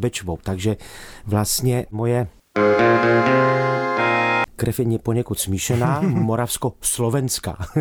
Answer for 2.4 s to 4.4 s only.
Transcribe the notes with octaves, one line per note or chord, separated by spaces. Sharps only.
G#2 F4 G#4 C5
A#2
A#2
C3
A#2 C4 D#4 A#4 F5 G#5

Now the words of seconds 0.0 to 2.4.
Bečvou. Takže vlastně moje